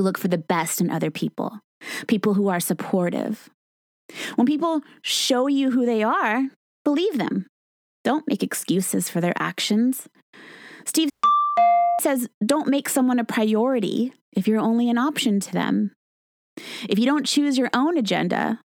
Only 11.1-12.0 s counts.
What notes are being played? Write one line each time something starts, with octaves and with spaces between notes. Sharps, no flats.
D6
F5